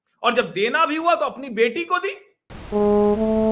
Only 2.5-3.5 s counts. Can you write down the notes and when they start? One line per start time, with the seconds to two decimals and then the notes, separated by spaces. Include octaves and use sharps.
2.72 G#3
3.16 A3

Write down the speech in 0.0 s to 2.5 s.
और जब देना भी हुआ तो अपनी बेटी को दी।